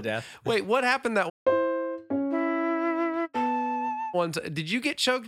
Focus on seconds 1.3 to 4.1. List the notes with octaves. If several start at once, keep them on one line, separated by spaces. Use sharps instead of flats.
E4 C5
C#4 C#5
E4
B3 A5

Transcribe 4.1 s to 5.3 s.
one time? Did you get choked